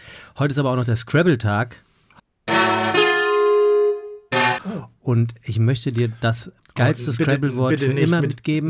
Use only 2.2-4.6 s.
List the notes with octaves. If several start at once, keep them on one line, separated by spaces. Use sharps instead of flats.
G#2 F#3
F4 G#4
A#2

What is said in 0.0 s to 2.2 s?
Heute ist aber auch noch der Scrabble-Tag.